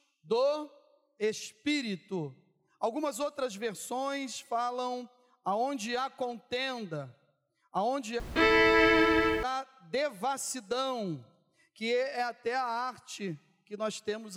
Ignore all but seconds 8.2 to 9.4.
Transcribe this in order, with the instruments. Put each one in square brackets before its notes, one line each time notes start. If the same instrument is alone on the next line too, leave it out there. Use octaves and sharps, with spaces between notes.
[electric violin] E4 A4